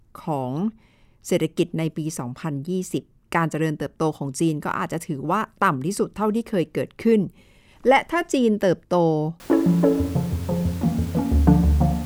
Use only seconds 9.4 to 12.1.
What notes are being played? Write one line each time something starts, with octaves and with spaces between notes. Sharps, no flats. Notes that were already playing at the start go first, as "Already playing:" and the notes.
C#4 E4 A4 C#5
F3
C#4 E4 A4 C#5
F2
C#3 F3
F2
C#3 F3
F2
E3 A#3 C#4
F2
E3 A#3 C#4
D2
D3 F3 A#3 D4
D2
D3 F3 A#3 D4